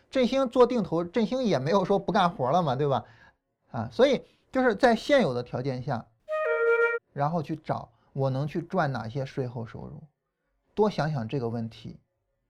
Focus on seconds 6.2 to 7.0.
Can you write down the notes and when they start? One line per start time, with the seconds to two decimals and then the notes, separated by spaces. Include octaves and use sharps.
6.29 D#5
6.45 A#4
6.66 A#4
6.80 A#4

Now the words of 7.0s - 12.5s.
然后去找我能去赚哪些税后收入，多想想这个问题，